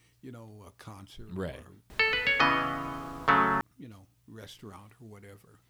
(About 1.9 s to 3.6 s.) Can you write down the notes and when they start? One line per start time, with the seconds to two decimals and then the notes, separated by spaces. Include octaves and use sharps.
1.99 A4
2.13 B4
2.27 C#5
2.40 C#3 E3 B3 D#5
3.28 C#3 F#3 A3